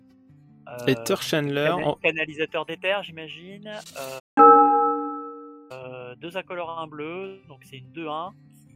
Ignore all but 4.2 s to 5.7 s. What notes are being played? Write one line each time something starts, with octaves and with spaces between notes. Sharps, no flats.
D4 A#4